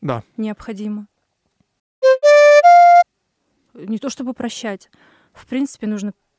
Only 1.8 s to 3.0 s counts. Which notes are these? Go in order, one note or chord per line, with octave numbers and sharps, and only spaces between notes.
C5
D5
F5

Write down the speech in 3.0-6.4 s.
Не то чтобы прощать. В принципе, нужно